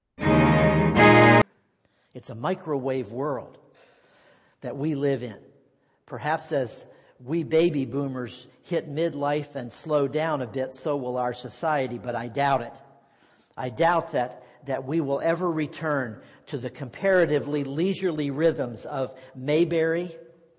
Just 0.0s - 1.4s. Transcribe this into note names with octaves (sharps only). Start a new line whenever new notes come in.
D#2 C#3 E3 G#3 D#4
A#2 G#3 D#4 G#4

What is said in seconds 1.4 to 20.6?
It's a microwave world that we live in. Perhaps as we baby boomers hit midlife and slow down a bit, so will our society, but I doubt it. I doubt that, that we will ever return to the comparatively leisurely rhythms of Mayberry,